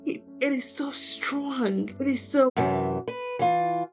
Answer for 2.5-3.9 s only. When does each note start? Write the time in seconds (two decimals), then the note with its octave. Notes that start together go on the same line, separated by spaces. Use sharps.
2.57 F#2 C3 E3
3.08 B4
3.39 E3 F4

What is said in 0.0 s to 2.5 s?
it is so strong, it is so